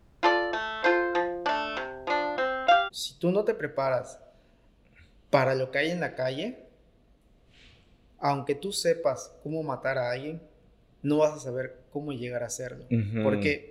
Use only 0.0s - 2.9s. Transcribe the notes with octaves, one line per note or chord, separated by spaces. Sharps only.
F4 A4 D5
A3
F4 A4 C5
F3
A3 D4
C3
F3 D4
C4
G4 F5